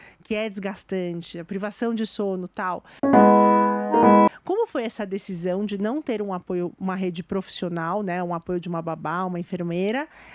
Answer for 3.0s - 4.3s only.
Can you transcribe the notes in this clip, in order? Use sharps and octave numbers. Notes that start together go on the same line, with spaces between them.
C#4
G#3 B3 E4
A#3 D#4
G#3 B3 E4